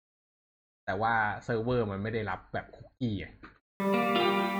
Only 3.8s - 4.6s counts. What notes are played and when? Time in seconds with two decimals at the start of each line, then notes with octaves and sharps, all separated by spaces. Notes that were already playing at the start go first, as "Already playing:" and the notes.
Already playing: G3
3.94 A#3
4.16 F4
4.20 G3 G4